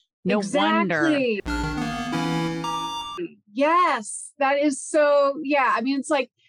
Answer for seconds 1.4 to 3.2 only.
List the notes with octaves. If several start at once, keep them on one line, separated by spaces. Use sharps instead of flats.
A#1 D4 F6
D#3
A#3 B3
E3 C#4 E4
A#5 D6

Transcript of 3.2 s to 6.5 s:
wonder. Yes, that is so. Yeah, I mean, it's like,